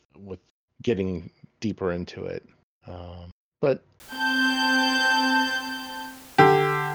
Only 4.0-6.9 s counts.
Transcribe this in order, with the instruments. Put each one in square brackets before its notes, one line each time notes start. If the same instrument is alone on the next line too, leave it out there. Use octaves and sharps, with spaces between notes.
[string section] C4 A5 G6
[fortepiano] D3 G4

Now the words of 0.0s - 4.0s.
with getting deeper into it. Um, but